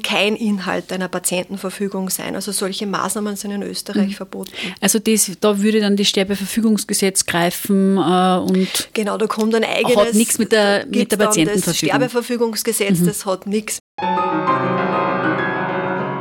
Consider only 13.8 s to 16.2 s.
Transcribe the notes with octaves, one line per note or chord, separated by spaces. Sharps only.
G#5
F#3 A5
F#3 D#6
D#3
C3 C6
F#3
C2
F#3 D#6
C3
D#3 F#6
F#3 G#6
F#3
F#3
C#3
G#3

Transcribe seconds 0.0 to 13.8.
kein Inhalt einer Patientenverfügung sein. Also solche Maßnahmen sind in Österreich mhm. verboten. Also das, da würde dann das Sterbeverfügungsgesetz greifen äh, und genau, da kommt ein eigenes. Hat nichts mit der, mit der Patientenverfügung. Das Sterbeverfügungsgesetz, mhm. das hat nichts